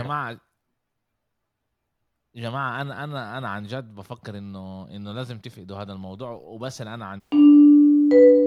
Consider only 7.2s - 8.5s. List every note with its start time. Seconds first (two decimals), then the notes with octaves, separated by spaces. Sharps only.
7.32 D4
8.11 B4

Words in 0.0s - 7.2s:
جماعة يا جماعة أنا أنا أنا عن جد بفكر إنه إنه لازم تفقدوا هذا الموضوع. وبس أنا عن